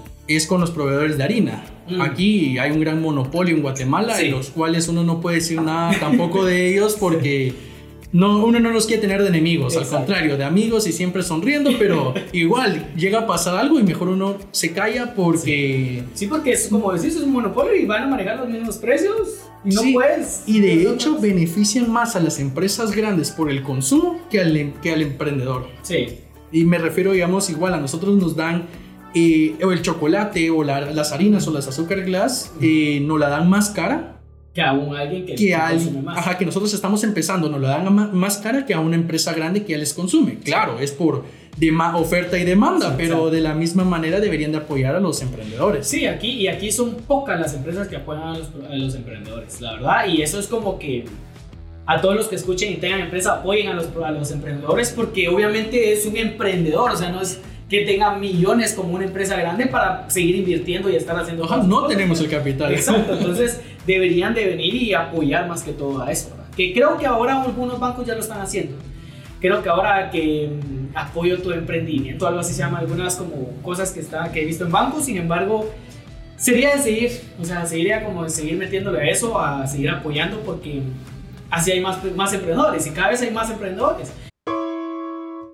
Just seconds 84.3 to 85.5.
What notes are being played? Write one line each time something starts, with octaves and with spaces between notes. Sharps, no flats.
E4 C#5 C6 D6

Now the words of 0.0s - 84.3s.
es con los proveedores de harina. Mm. Aquí hay un gran monopolio en Guatemala, Sí. en los cuales uno no puede decir nada tampoco de ellos porque no, uno no los quiere tener de enemigos, al contrario, de amigos y siempre sonriendo, pero igual llega a pasar algo y mejor uno se calla porque... Sí, porque es como decís, es un monopolio y van a manejar los mismos precios. Y no Sí, puedes. Y de No hecho puedes. benefician más a las empresas grandes por el consumo que al, em- que al emprendedor. Sí. Y me refiero, digamos, igual a nosotros nos dan eh, o el chocolate o la- las harinas o las azúcar glass, eh, nos la dan más cara Que aún alguien que, que al, consume más. ajá, que nosotros estamos empezando, nos la dan a más cara que a una empresa grande que ya les consume. Claro, es por oferta y demanda, Sí, pero exacto. de la misma manera deberían de apoyar a los emprendedores. Sí, aquí y aquí son pocas las empresas que apoyan a los, a los emprendedores, la verdad. Y eso es como que a todos los que escuchen y tengan empresa apoyen a los, a los emprendedores porque obviamente es un emprendedor, o sea, no es que tenga millones como una empresa grande para seguir invirtiendo y estar haciendo Ajá, no tenemos el capital. Exacto, entonces deberían de venir y apoyar más que todo a eso, ¿verdad? Que creo que ahora algunos bancos ya lo están haciendo. Creo que ahora que mm, apoyo tu emprendimiento, algo así se llama, algunas como cosas que, está, que he visto en bancos, sin embargo, sería de seguir, o sea, seguiría como de seguir metiéndole a eso, a seguir apoyando porque así hay más, más emprendedores y cada vez hay más emprendedores.